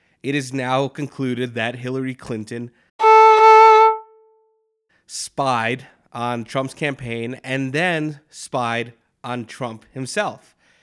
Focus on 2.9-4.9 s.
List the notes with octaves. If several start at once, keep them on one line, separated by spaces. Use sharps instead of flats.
A4
A4